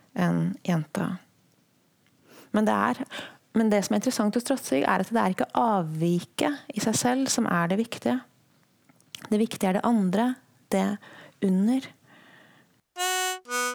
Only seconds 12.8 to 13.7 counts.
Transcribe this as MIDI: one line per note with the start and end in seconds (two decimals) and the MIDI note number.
12.99 13.32 66
13.48 13.69 59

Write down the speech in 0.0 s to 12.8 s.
enn jenta. Men det er men det som er interessant hos Trotsvig, er at det er ikke avviket i seg selv som er det viktige. Det viktige er det andre, det under.